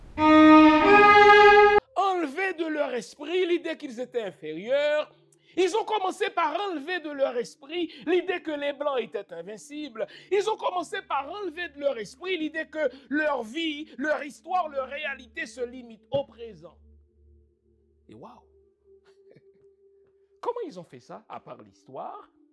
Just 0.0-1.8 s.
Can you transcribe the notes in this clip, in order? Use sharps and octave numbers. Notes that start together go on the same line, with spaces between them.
D#4
G#4